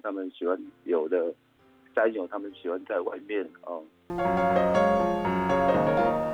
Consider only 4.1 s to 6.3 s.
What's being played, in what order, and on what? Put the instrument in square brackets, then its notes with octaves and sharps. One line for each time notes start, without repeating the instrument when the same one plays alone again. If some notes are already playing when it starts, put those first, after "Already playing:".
Already playing: [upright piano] F3
C#5 F5
F#2
C#5 F5
F#2
C5 D#5
G#3 C#5 F5
F3
F#2
C#3 C#5 F5
C5 D#5
D#2
A#4 C#5
D#2 F4
D#4